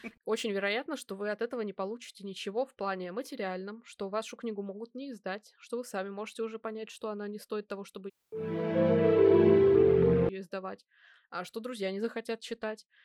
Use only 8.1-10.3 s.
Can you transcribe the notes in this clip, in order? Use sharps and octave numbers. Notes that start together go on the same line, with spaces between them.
G2 E3 A3 E4 A4
C5
A#4
A4
G4
F4
E2 C3 F3 G4
G4
A4
A#4